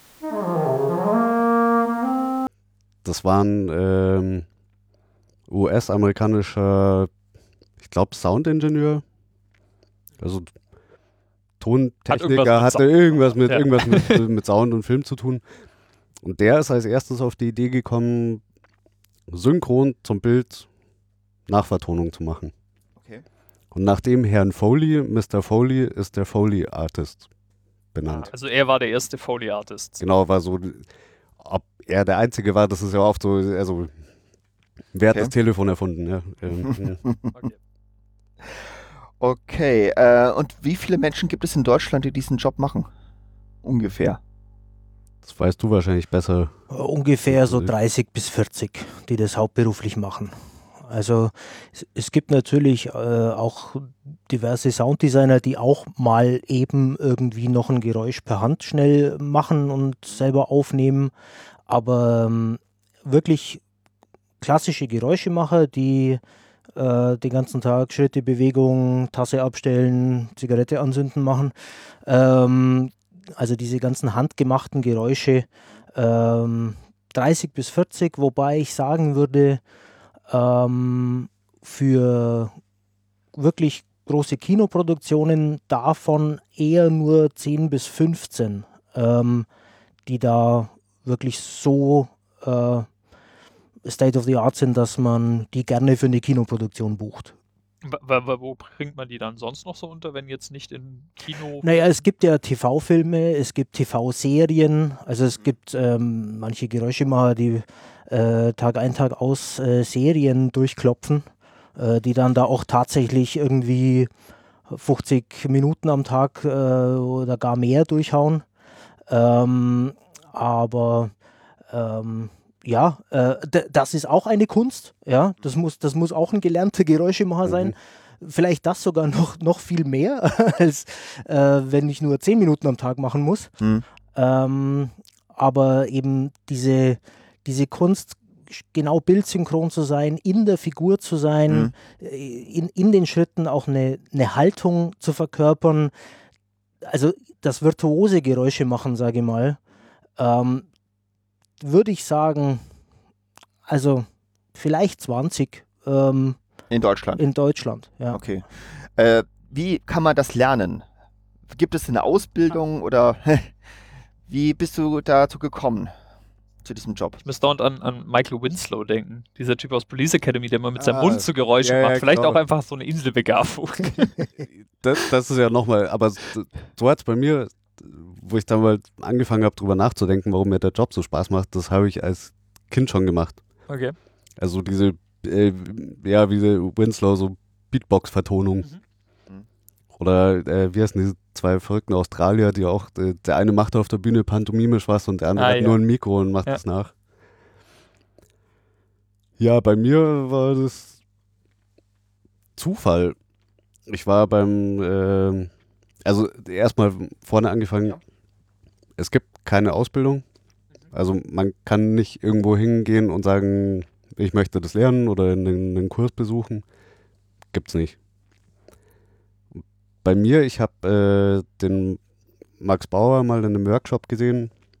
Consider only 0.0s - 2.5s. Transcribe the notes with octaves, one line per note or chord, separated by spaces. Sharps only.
D#4
G#3
F3
D#3
C3
C#3
F3
F#3
G#3
A#3
A#3
C4